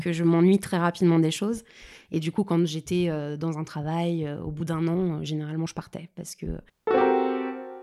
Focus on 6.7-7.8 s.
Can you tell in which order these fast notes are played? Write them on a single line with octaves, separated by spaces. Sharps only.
A4 F#4 C4 G4 A#4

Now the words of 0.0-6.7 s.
que je m'ennuie très rapidement des choses et du coup quand j'étais euh, dans un travail euh, au bout d'un an, euh, généralement je partais parce que